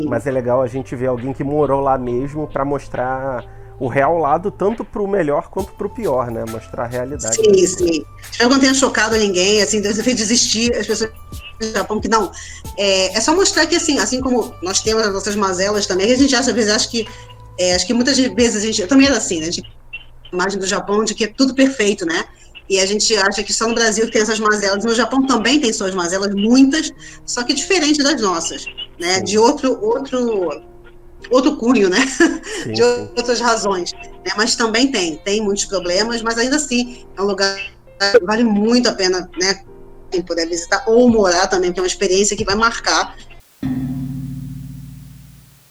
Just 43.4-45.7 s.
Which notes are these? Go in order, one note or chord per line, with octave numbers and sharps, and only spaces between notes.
A#1 C#3 B3 C4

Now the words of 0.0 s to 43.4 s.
Mas é legal a gente ver alguém que morou lá mesmo para mostrar o real lado, tanto pro melhor quanto pro pior, né? Mostrar a realidade. Sim, sim. Espero que não tenha chocado ninguém, assim, fez desistir as pessoas Japão, que não. É, é só mostrar que, assim, assim como nós temos as nossas mazelas também, a gente acha, às vezes, acho que, é, acho que muitas vezes a gente, eu também era assim, né? A gente, imagem do Japão de que é tudo perfeito, né? E a gente acha que só no Brasil tem essas mazelas. No Japão também tem suas mazelas, muitas, só que diferentes das nossas, né? De outro, outro outro cunho, né? Sim, de outras razões. Né? Mas também tem, tem muitos problemas, mas ainda assim é um lugar que vale muito a pena, né? Quem puder visitar ou morar também, porque é uma experiência que vai marcar